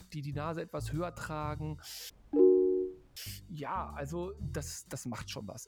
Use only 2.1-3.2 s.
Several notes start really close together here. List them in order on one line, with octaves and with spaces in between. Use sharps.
D4 A#4 F#4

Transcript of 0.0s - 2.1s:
die die Nase etwas höher tragen.